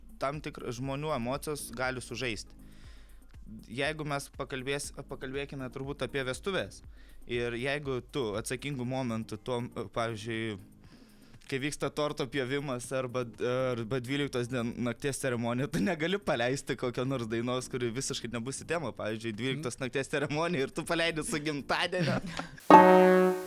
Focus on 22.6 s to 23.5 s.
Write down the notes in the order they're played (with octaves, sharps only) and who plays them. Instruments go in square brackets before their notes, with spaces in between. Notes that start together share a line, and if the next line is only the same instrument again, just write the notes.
[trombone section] F#3 [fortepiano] D#4 [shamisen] C#5 A5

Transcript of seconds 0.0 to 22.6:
tam tikrą žmonių emocijos gali sužaisti. Jeigu mes pakalbės, pakalbėkime turbūt apie vestuvės ir jeigu tu atsakingų momentų, tuo, pavyzdžiui, kai vyksta torto pjovimas arba, arba 12 dien nakties ceremonija, tu negali paleisti kokio nors dainos, kuri visiškai nebus į temą. Pavyzdžiui, 12 nakties ceremonija ir tu paleidi su gimtadieniu.